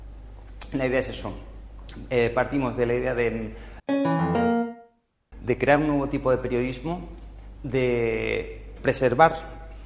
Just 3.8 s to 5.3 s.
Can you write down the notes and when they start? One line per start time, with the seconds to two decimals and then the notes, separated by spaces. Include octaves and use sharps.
3.89 C#4
4.05 E3
4.19 F2
4.35 A#3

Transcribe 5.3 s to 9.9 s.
crear un nuevo tipo de periodismo, de preservar